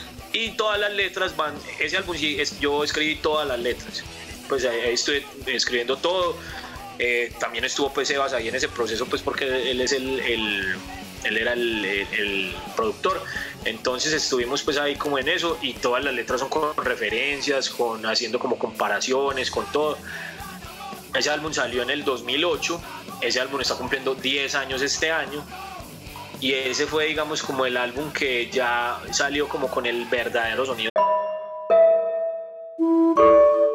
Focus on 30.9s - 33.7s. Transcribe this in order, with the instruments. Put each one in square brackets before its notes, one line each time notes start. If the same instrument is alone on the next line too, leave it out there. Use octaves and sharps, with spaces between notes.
[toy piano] D#5 B5
A#4 E5
[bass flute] E4
[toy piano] A4 C#6 [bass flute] D5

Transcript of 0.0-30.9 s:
Y todas las letras van, ese álbum yo escribí todas las letras, pues ahí, estoy escribiendo todo, eh, también estuvo pues Sebas ahí en ese proceso pues porque él es el, el él era el, el, productor, entonces estuvimos pues ahí como en eso y todas las letras son con referencias, con haciendo como comparaciones, con todo. Ese álbum salió en el 2008, ese álbum está cumpliendo 10 años este año y ese fue digamos como el álbum que ya salió como con el verdadero sonido